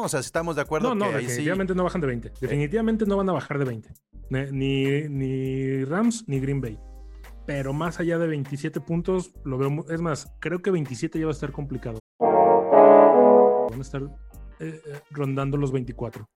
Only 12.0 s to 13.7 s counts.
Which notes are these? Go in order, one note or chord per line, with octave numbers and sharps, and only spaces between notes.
F#2 A2 D#3 A#3
D3 G#3 C#4 D4 E4
C#2 G#3 B3